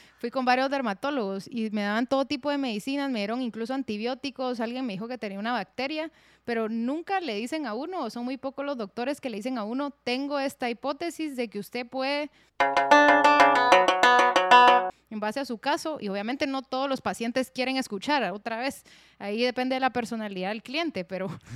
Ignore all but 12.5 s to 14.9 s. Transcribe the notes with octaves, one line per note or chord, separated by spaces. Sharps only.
C#3
C#3
D4
C#3
D4
C#3
B3
F#3
F#3
B3
F#3
F#3
B3
F#3